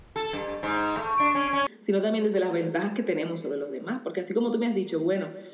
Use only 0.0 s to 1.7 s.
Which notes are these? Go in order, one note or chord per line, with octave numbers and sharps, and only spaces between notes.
A4
G2
G#2
A3
D4
C#4
C#4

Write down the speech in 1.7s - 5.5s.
sino también desde las ventajas que tenemos sobre los demás. Porque así como tú me has dicho, bueno,